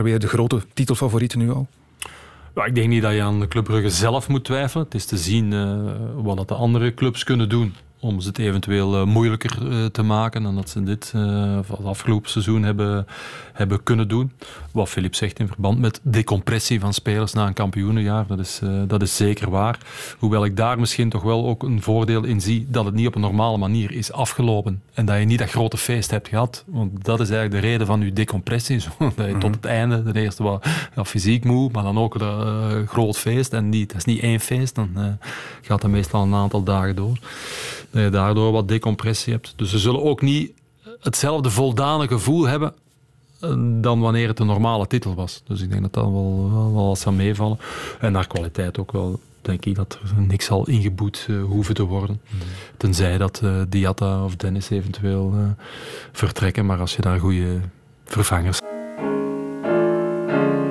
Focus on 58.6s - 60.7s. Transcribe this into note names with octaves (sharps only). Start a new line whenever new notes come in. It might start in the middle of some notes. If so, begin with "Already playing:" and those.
Already playing: A#3 D#4 G#4 E5
D#3 G#3 C#4
E3 A3 D4 F4
D3 F3 G#3 C#4 F4